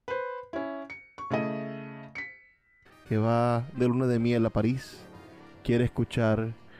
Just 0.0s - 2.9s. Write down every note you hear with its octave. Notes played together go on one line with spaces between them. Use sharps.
B4 C5
C#4 E4
C#7
C#6
C#3 A3 E4 D#5
B6 C#7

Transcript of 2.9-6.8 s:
que va de luna de miel a París quiere escuchar